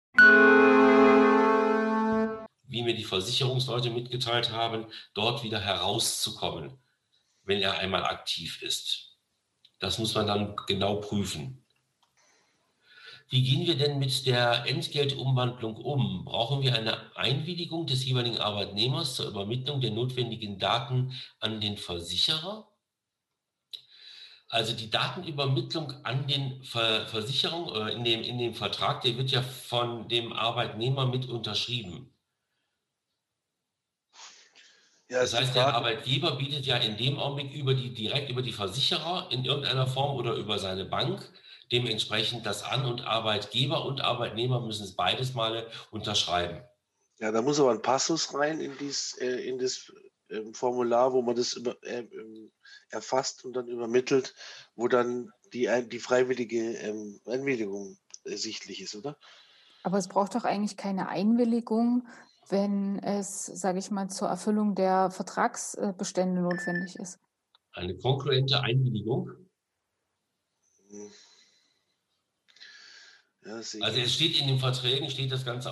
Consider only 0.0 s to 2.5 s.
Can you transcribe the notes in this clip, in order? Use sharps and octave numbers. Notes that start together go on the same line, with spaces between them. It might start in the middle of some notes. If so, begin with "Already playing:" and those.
A3 C4 G#4 F#6